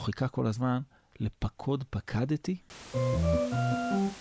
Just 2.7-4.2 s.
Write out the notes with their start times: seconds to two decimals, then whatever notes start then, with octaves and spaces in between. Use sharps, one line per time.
2.94 B2 C5
3.13 E2
3.23 D5
3.33 B3
3.52 B2 F5
3.71 B3
3.91 G3